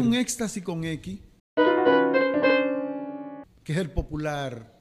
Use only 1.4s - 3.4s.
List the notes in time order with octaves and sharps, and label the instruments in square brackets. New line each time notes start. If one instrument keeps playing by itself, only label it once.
[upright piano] D#4 [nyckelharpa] B4
[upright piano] F4
F#4
[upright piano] C#4 [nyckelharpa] B4
[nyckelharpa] C5
[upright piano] D4
[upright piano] C#4 [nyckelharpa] C5